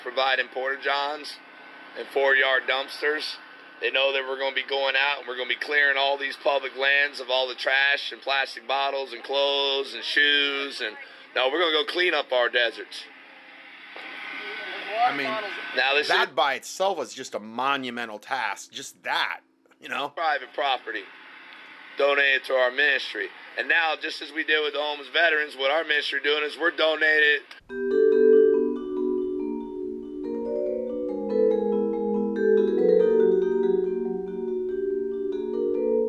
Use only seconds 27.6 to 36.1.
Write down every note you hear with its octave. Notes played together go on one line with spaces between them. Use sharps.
B3 G4
D4 F#4 G4 A4
B3 G4 A4
D4 F#4
B3
D4 F#4
B3 F#4 G#4
D4 F#4
A#3
D4 F#4
A#3
D4 F#4
A#3 G#4 A#4
A#4 C5
D4 F#4 C5 D5
C5 D5
A#3 B4 C#5
D4 F#4
G#3 A#4 C5
B3 E4 A4 B4
G#3 G#4 A#4
B3 E4
G#3
B3 E4
G#3 G4 A4
B3 E4 F#4 G#4
G#4 A#4
F#3 A4 B4
G#4 A#4
A#3 D#4 F#4 G4 A4
G4
F#3 F#4
G4
A#3 D#4 F#4 G4
G4
F#3 F#4 G#4
A#3 D#4 F#4 G4
F#3
A#3 D#4 F#4
A#3 F#4
D4 F#4 G4
A#3
D4 F#4
A#3 F#4 G#4
D4 F#4 G#4 A#4
A#3 A4 B4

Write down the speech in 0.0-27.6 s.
providing porta johns and four yard dumpsters. They know that we're going to be going out and we're going to be clearing all these public lands of all the trash and plastic bottles and clothes and shoes and no, we're going to go clean up our deserts. I mean, Now this that is by itself is just a monumental task. Just that, you know. private property donated to our ministry. And now, just as we did with the homeless veterans, what our ministry doing is we're donated